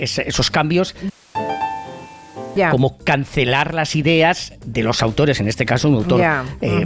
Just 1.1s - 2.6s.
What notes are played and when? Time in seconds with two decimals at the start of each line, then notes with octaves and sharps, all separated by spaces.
1.35 D3 F3 A3 A5
1.49 G5
1.61 A5
1.85 E2 C3 F3
2.36 A#2 A3 C4 G4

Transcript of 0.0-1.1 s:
esos cambios